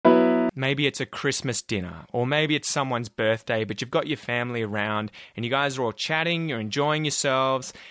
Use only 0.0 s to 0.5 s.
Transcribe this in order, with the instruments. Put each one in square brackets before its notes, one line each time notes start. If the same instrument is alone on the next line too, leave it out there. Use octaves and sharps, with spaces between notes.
[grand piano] F#3 B3 E4 B4